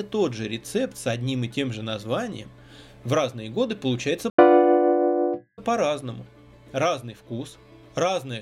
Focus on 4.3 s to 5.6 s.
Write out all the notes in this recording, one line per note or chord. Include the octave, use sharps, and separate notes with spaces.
D4 F4 B4 D5 F#5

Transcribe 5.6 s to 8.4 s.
по-разному. Разный вкус, разное